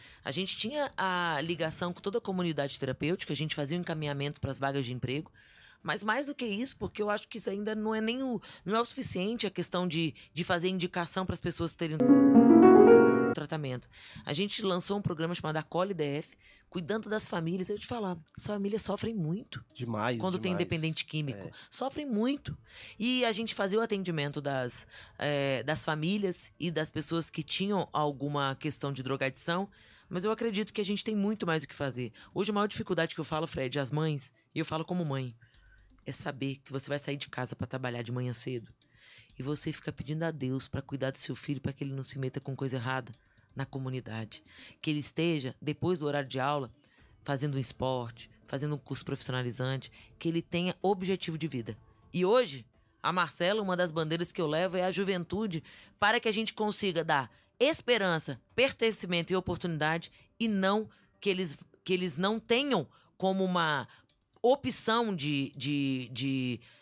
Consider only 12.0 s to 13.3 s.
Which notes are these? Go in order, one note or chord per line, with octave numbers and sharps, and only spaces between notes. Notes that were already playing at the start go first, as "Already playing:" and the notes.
Already playing: C#3 B3
C#4
A#3
E4
F#4
G#4
A#4